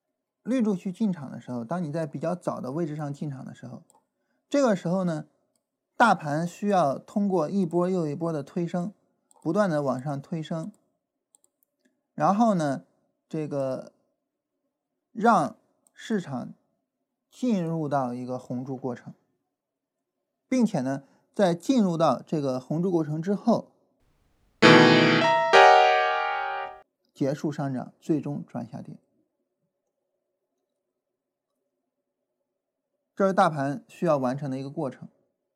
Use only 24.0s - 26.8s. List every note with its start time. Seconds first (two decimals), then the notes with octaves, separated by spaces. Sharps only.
24.62 B2 D#3 E3 A3
25.21 E5 A#5
25.53 G4 A#4 C#5 D#5 F#5 G#5